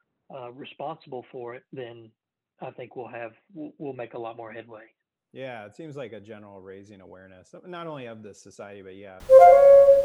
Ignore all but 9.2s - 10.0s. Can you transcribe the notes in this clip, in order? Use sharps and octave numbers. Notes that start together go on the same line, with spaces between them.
C5
F5
C#5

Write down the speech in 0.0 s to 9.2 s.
uh, responsible for it, then I think we'll have we'll, make a lot more headway. Yeah, it seems like a general raising awareness, not only of the society, but yeah,